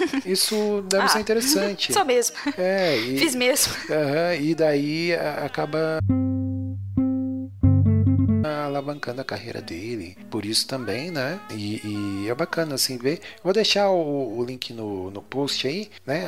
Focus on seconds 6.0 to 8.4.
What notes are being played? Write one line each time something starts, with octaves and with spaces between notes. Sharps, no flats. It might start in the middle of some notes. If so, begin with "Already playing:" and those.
Already playing: G2
C4
C4
G2 D3 C4
A3
C4
C4
A3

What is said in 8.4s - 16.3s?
alavancando a carreira dele, por isso também, né? E, e é bacana assim ver. Vou deixar o, o link no, no post aí, né?